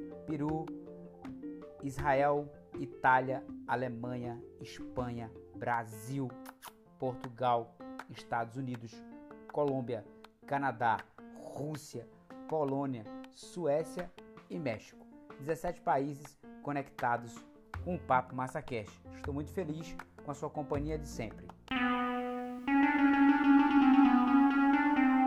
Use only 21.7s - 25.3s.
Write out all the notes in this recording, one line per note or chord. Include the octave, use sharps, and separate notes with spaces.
C4
B3
C#4
D4
C#4
C#4
D4
C#4
D4
C#4
C4
C#4
B3
C#4
C#4
D4
C4